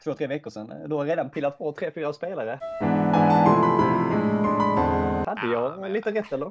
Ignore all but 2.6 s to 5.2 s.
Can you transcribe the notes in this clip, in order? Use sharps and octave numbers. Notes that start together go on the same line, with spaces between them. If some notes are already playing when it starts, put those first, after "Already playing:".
Already playing: E5
G#2 E3 B3 D4
G#2 E3 B3 D4 G#5
A5
C3 F3 A3 E4 C6
B5
C3 F3 A3 E4 B5
A2 G#3 D4
A2 G#3 D4 C6
B5
E2 D3 G#3 C4 A5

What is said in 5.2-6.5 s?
Hade ja, jag lite rätt eller?